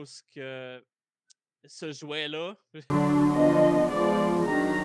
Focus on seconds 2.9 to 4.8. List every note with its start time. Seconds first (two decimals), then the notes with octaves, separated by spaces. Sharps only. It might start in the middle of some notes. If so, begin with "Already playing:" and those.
Already playing: D3 F#3 D4
3.32 D3 F3 B3 D4 D#5
3.89 F3 G#3 B3 D5
4.45 D#3 F#3 D4 A#5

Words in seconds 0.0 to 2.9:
où ce, jouet-là,